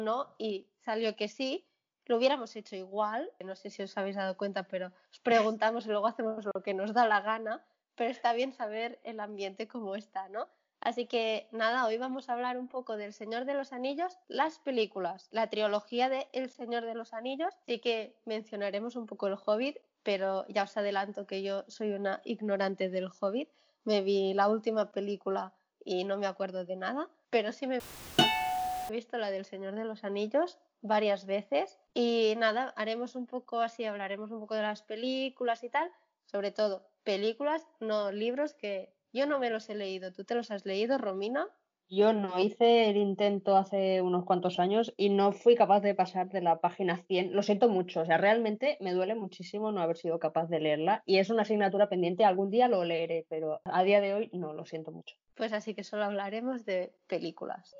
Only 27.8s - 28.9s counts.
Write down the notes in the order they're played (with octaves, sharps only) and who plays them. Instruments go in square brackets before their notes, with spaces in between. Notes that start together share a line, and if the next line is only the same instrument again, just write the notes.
[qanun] F#5 A5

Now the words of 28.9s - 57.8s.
visto la del Señor de los Anillos varias veces y nada, haremos un poco así, hablaremos un poco de las películas y tal, sobre todo películas, no libros que yo no me los he leído. ¿Tú te los has leído, Romina? Yo no hice el intento hace unos cuantos años y no fui capaz de pasar de la página 100. Lo siento mucho, o sea, realmente me duele muchísimo no haber sido capaz de leerla y es una asignatura pendiente. Algún día lo leeré, pero a día de hoy no, lo siento mucho. Pues así que solo hablaremos de películas.